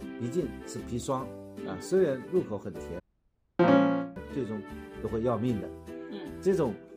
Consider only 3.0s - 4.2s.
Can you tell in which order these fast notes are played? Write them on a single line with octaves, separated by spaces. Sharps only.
F3 A#2 C#4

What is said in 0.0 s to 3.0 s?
毕竟是砒霜啊，虽然入口很甜，